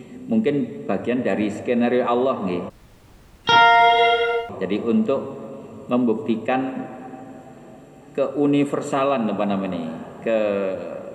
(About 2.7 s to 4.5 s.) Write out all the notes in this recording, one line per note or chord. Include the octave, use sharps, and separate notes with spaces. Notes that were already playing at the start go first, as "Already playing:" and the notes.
A#4 F5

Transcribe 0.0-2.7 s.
mungkin bagian dari skenario Allah nih.